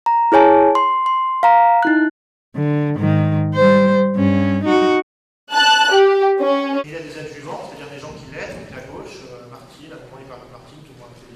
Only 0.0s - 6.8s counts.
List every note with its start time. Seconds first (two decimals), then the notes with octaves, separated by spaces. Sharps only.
0.06 A#5
0.32 E4 G#4 C#5 G#5 A5
0.75 C6
1.06 C6
1.43 F5 A#5
1.83 D#4 E4 F#6
2.55 D3
2.96 G#2 D#3
3.55 G3 C5
4.16 G2 C#4
4.64 D#4 F#4
5.53 A5 F#6
5.92 G4
6.40 C#4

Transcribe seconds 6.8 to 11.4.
Et il a des adjuvants, c'est-à-dire des gens qui l'aident, donc à gauche, Martine, à un moment il parle de Martine, tout le monde